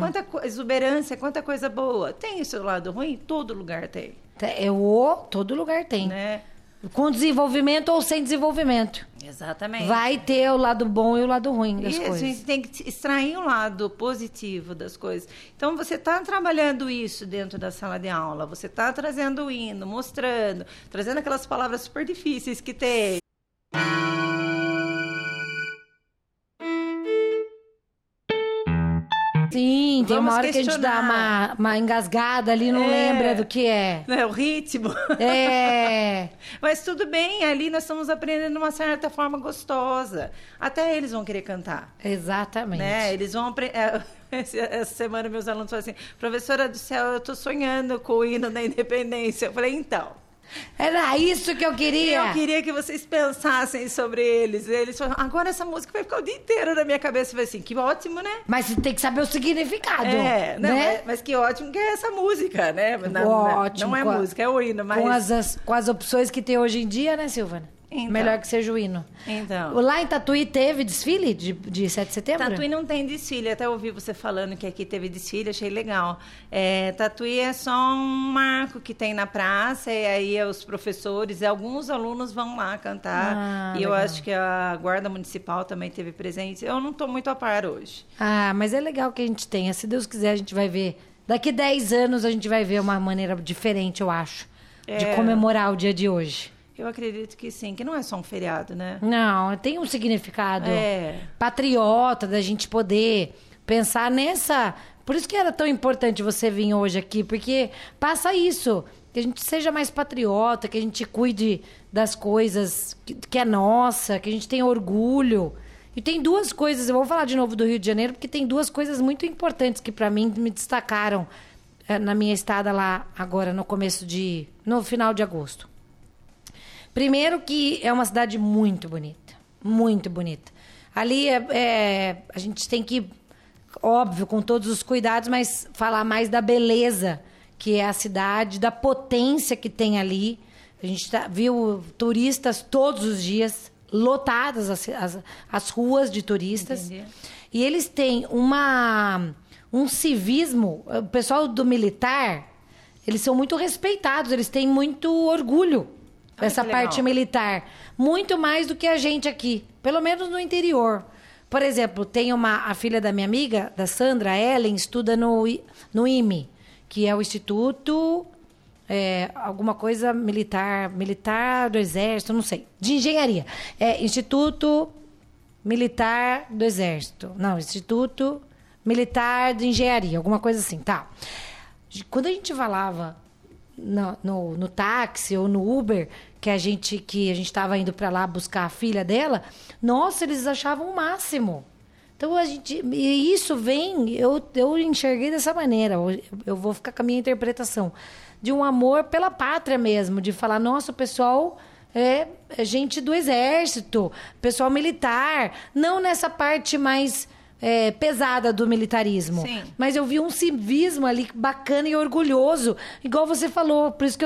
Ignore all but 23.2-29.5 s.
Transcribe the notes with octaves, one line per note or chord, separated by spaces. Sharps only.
A2 D#3 F3 E4 F#6 D7 D#7
E4
A4
A4
E2
A5
D#3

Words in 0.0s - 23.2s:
quanta exuberância, quanta coisa boa. Tem o seu lado ruim? Todo lugar tem, É o todo lugar tem. né? Com desenvolvimento ou sem desenvolvimento. Exatamente. Vai ter o lado bom e o lado ruim das E a coisas. gente tem que extrair o lado positivo das coisas. Então, você está trabalhando isso dentro da sala de aula, você está trazendo o hino, mostrando, trazendo aquelas palavras super difíceis que tem.